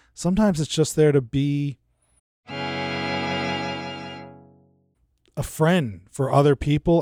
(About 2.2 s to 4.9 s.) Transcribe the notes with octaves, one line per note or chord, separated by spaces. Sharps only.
F#2 C#3 B3 E4 G#5 F6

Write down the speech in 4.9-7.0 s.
a friend for other people.